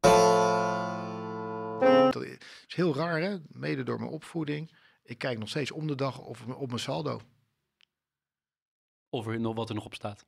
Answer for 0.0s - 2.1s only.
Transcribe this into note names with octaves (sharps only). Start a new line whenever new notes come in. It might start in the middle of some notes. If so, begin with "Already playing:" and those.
A2 F3
C#3 C4